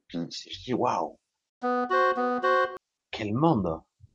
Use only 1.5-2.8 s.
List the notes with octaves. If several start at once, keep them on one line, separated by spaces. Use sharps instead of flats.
B3
F#4 C5
B3
F#4 C5